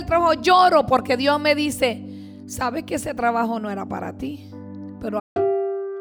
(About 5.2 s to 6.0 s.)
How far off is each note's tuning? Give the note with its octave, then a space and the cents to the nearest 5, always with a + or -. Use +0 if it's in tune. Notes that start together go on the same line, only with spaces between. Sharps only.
G4 +0 F5 -30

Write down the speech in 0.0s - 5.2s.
trabajo lloro porque Dios me dice, sabes que ese trabajo no era para ti, pero